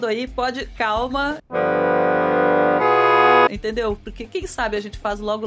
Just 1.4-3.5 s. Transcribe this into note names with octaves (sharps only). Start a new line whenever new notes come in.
G2 D3 F3 B3
B2 B3 F4 G#4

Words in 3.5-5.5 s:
entendeu? Porque quem sabe a gente faz logo